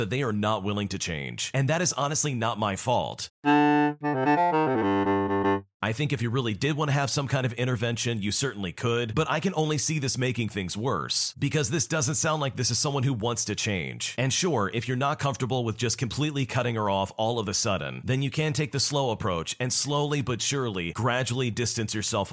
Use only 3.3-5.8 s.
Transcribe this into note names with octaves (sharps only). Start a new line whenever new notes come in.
D3
D3
C3
D3
F3
D#3
C3
A2
G2
G2
G2
G2